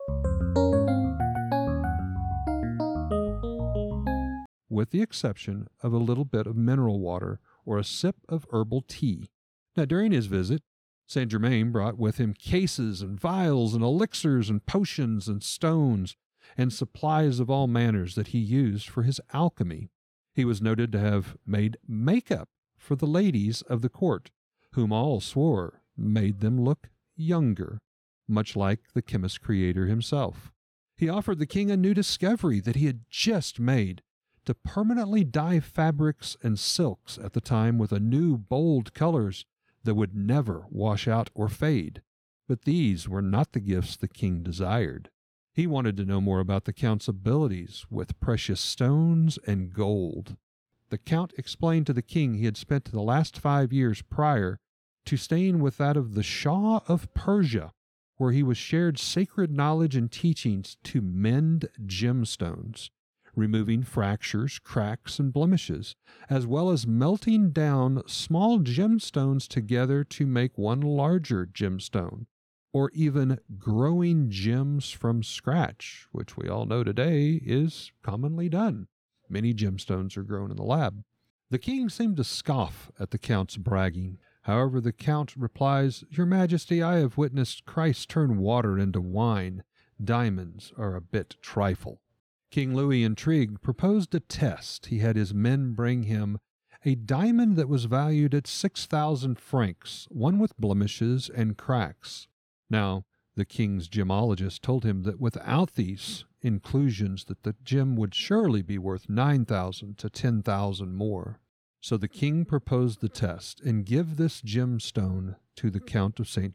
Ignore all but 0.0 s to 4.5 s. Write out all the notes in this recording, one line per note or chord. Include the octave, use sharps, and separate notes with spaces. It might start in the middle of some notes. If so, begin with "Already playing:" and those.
Already playing: C#5
C#2
F2 C5
F2
C#4 A#4
G#2 C#5
C4 F5
D#2
A#2 F#5
A#2 F#5
C#4 G#5
D#2
F#2 F#5
F#2
C#2
C#2
D#4 F5
A#2
D#4
D#2
G#3 D#5
G#1
A#3
A#1
G#3
C2
C4 G#5